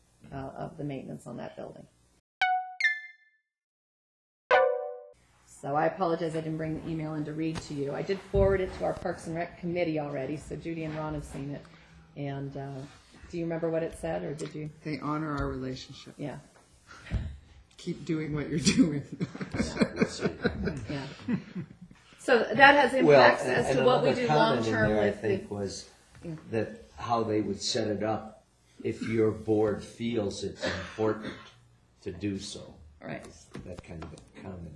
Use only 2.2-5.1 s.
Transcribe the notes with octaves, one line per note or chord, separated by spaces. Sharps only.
F#5
A6 C7
B4 C5 D5 F#5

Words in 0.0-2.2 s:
uh, of the maintenance on that building.